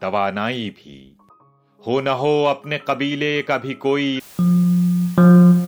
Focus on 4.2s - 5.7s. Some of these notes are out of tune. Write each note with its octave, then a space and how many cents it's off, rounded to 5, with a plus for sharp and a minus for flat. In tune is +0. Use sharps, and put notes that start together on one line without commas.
F3 +25
F3 +25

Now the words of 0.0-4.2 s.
तवानाई भी। हो न हो अपने कबीले का भी कोई